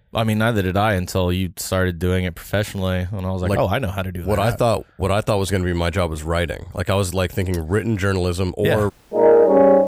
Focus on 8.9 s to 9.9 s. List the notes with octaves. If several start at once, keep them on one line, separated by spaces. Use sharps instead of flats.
A#2 G#3 D#4 A#4
G#2 G3 C#4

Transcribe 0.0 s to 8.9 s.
I mean, neither did I until you started doing it professionally, and I was like, Like, "Oh, I know how to do What that." I thought, what I thought was going to be my job was writing. Like I was like thinking written journalism or Yeah.